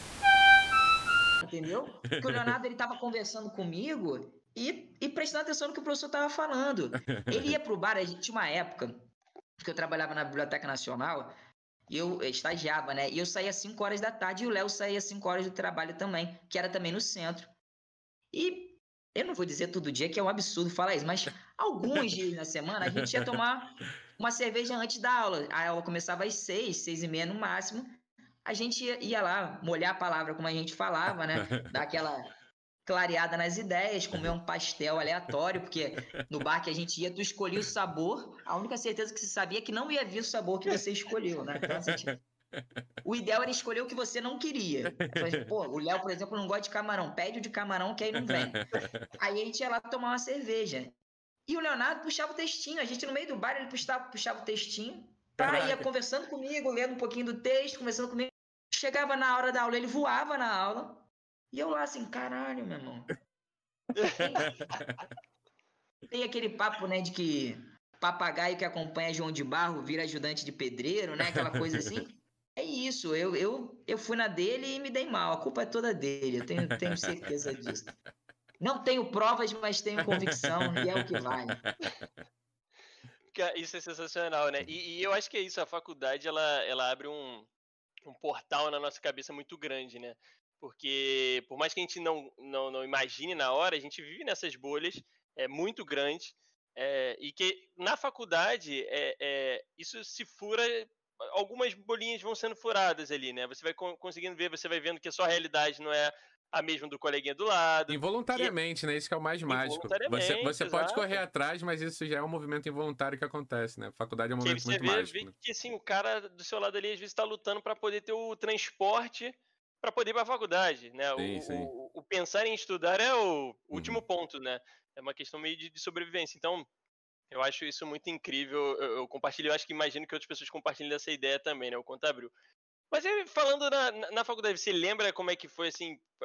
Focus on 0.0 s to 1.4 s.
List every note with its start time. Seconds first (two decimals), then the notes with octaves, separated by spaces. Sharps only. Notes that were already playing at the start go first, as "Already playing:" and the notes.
0.24 G5
0.72 E6
1.08 F6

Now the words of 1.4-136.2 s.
entendeu? Porque o Leonardo ele tava conversando comigo e, e prestando atenção no que o professor estava falando. Ele ia pro bar, a gente tinha uma época que eu trabalhava na Biblioteca Nacional, e eu estagiava, né? E eu saía às 5 horas da tarde e o Léo saía às 5 horas do trabalho também, que era também no centro. E eu não vou dizer todo dia que é um absurdo falar isso, mas alguns dias na semana a gente ia tomar uma cerveja antes da aula. A aula começava às 6, 6 e meia no máximo. A gente ia, ia lá molhar a palavra como a gente falava, né? Dar aquela clareada nas ideias, comer um pastel aleatório, porque no bar que a gente ia, tu escolhia o sabor, a única certeza que você sabia é que não ia vir o sabor que você escolheu, né? Então, assim, o ideal era escolher o que você não queria. Pô, o Léo, por exemplo, não gosta de camarão. Pede o de camarão que aí não vem. Aí a gente ia lá tomar uma cerveja. E o Leonardo puxava o textinho. A gente, no meio do bar, ele puxava, puxava o textinho. Tá, ia conversando comigo, lendo um pouquinho do texto, conversando comigo. Chegava na hora da aula, ele voava na aula. E eu lá assim, caralho, meu irmão. Tem aquele papo, né, de que papagaio que acompanha João de Barro vira ajudante de pedreiro, né? Aquela coisa assim. É isso, eu, eu, eu fui na dele e me dei mal. A culpa é toda dele, eu tenho, tenho certeza disso. Não tenho provas, mas tenho convicção e é o que vale. Isso é sensacional, né? E, e, eu acho que é isso, a faculdade ela, ela abre um, um portal na nossa cabeça muito grande, né? Porque por mais que a gente não, não, não imagine na hora, a gente vive nessas bolhas é, muito grandes é, e que na faculdade é, é, isso se fura, algumas bolinhas vão sendo furadas ali, né? Você vai conseguindo ver, você vai vendo que a sua realidade não é a mesma do coleguinha do lado. Involuntariamente, e... né? Isso que é o mais mágico. Você, você pode correr atrás, mas isso já é um movimento involuntário que acontece, né? A faculdade é um movimento muito vê, mágico. Vê né? que assim, o cara do seu lado ali às vezes está lutando para poder ter o transporte para poder ir para a faculdade, né? Sim, o, sim. O, o, pensar em estudar é o uhum. último ponto, né? É uma questão meio de, de sobrevivência. Então, eu acho isso muito incrível. Eu, eu compartilho, eu acho que imagino que outras pessoas compartilhem dessa ideia também, né? O Contabril. Mas falando na, na, faculdade, você lembra como é que foi, assim,